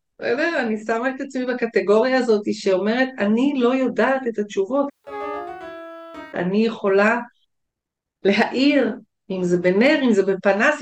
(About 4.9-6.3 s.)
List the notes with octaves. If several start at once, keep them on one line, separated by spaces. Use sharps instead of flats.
C#4 G#4
D4
F4
F#4
E4
D#4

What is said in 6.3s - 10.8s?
אני יכולה להאיר, אם זה בנר, אם זה בפנס,